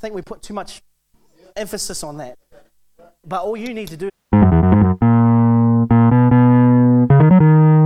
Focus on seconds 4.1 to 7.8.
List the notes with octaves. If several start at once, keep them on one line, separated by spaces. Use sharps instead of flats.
G#2
F#2
E2
F#2
G#2
F#2
A#2
A#2
B2
B2
C#3
D#3
F#3
D#3